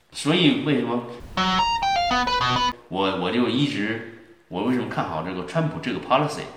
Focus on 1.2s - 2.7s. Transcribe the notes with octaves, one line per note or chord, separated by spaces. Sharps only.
F#3
A#5
G5
F5
B3
B4
B2
B3